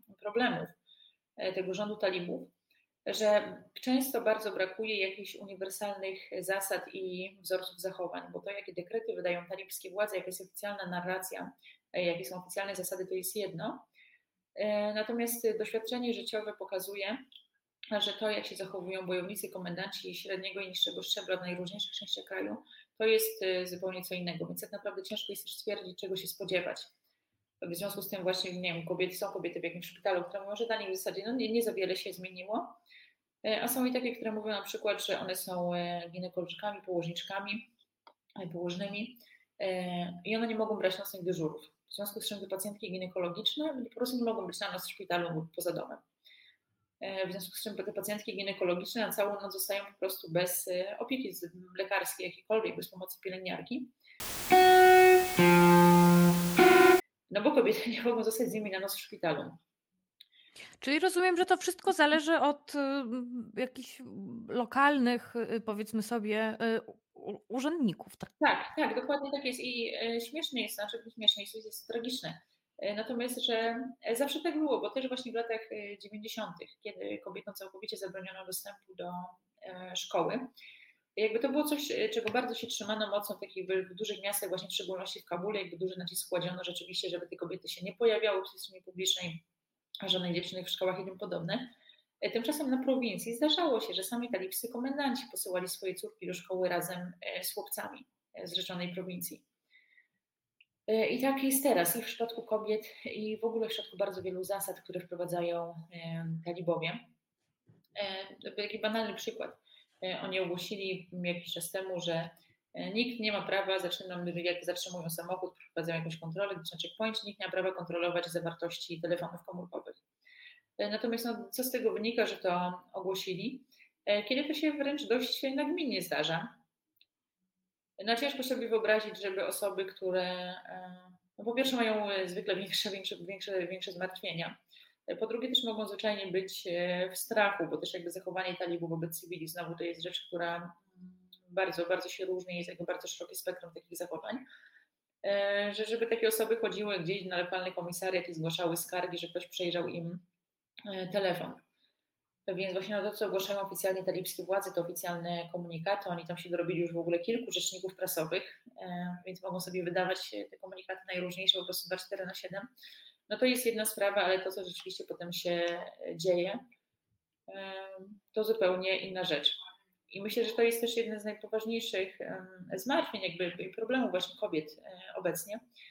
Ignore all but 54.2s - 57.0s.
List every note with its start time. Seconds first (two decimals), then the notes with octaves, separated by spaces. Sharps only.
54.52 F#4
55.39 F3
56.59 F4 F#4